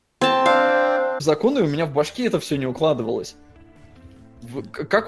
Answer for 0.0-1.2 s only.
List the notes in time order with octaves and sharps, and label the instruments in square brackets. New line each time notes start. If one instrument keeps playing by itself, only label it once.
[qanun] C4 A5
[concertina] C4 D4 C5 [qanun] F5